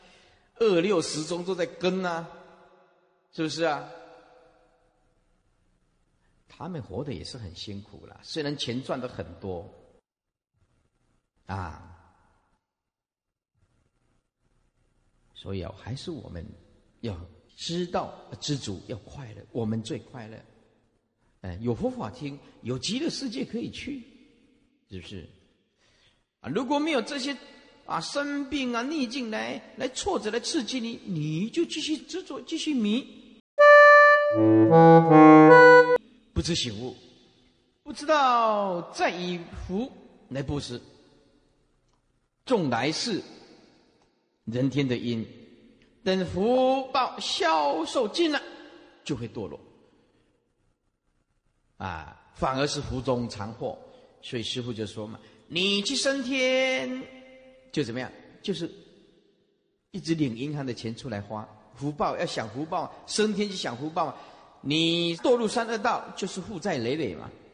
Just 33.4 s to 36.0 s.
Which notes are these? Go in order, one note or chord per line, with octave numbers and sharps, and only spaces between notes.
D5
A2
E3
D#3
B4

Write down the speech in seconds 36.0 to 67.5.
不知醒悟，不知道再以福来布施，种来世人天的因。等福报消受尽了，就会堕落，啊，反而是福中藏祸。所以师傅就说嘛：“你去升天，就怎么样？就是一直领银行的钱出来花，福报要享福报，升天就享福报。你堕入三恶道，就是负债累累嘛。